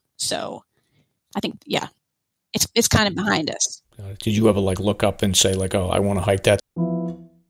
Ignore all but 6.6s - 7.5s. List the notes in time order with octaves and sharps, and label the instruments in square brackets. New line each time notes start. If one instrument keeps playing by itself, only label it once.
[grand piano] F3 B3 E4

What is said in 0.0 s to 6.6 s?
So I think yeah, it's it's kind of behind us. Did you ever like look up and say like, oh, I want to hike that